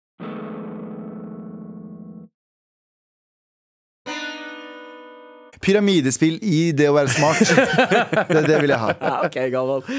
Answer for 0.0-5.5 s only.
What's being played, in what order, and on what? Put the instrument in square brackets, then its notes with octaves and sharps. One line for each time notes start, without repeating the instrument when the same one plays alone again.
[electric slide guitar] F2 D#3 G#3 A3 B3
[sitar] B3 D4 D#4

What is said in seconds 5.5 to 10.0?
Pyramidespill i det å være smart. Det, det vil jeg ha. Ja, ok, Galvan.